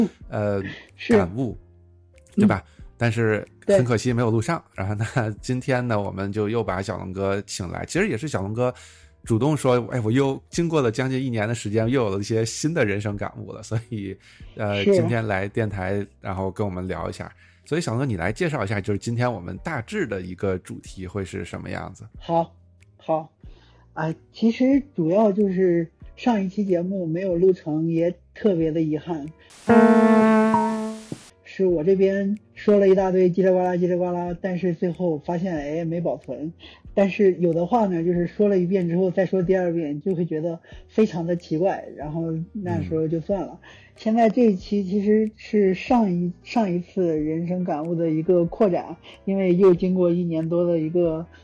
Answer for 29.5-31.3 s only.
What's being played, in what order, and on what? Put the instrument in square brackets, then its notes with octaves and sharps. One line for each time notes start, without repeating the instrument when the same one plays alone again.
[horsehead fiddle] A3 [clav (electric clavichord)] A#3
[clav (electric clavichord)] A#5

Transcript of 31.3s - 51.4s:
是我这边说了一大堆叽里呱啦叽里呱啦，但是最后发现哎没保存。但是有的话呢，就是说了一遍之后再说第二遍，就会觉得非常的奇怪，然后那时候就算了。现在这一期其实是上一上一次人生感悟的一个扩展，因为又经过一年多的一个